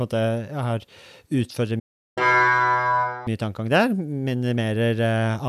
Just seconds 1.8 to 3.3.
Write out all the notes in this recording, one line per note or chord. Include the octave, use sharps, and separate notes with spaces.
B2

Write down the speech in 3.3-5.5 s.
mye tankegang der. Minimerer eh,